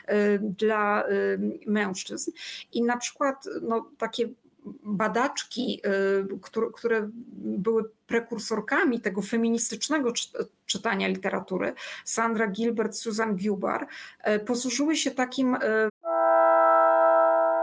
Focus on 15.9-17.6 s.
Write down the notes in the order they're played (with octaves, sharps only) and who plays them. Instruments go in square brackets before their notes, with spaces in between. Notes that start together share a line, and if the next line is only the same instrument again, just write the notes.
[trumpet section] E4 A#4 E5 G5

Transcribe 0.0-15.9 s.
dla mężczyzn. I na przykład no, takie badaczki, które, które były prekursorkami tego feministycznego czytania literatury, Sandra Gilbert, Susan Gubar, posłużyły się takim